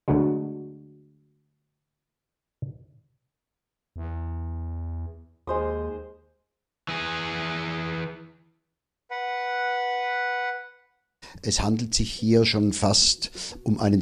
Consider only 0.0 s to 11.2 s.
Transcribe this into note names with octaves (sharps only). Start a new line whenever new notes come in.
D2 D3 F#3 G#3
E2
D#2 G#3 C5 D#6
E3 G#4
B4 F#5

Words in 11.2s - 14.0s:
es handelt sich hier schon fast um einen